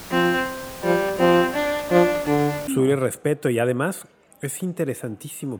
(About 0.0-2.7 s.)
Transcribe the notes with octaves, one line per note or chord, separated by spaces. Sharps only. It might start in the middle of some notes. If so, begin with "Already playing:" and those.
F3 C4
F3 G3
F3 C4
D4
F3 D4
D3 D4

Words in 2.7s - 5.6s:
dulzura y respeto. Y además es interesantísimo.